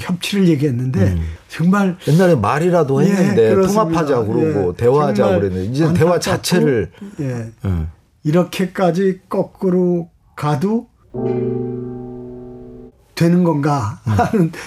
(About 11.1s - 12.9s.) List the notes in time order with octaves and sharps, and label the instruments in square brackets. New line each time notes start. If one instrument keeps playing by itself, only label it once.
[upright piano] B2 A3 G4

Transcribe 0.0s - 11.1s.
협치를 얘기했는데 음. 정말 옛날에 말이라도 예, 했는데 예, 통합하자 그러고 예, 대화하자 그랬는데 이제 대화 자체를 예. 예. 이렇게까지 거꾸로 가도